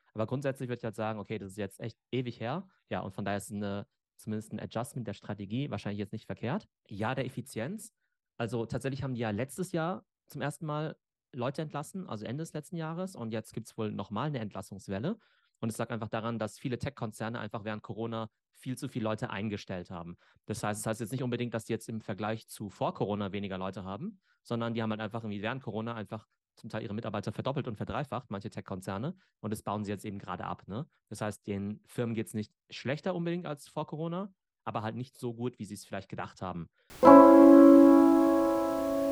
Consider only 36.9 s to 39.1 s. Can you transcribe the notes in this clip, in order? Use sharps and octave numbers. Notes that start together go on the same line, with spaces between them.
C#4 E4 C5